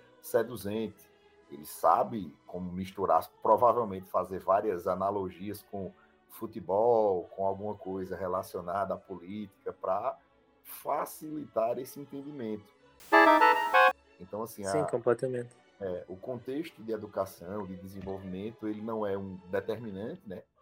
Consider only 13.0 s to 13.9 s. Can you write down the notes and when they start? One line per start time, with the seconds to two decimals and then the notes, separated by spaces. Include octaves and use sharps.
13.13 E4 G#4 D5 A5
13.26 D#4 E5 D6
13.41 A4 B4 A5 A#5
13.55 A#5
13.74 C5 F#5 G#5 C#6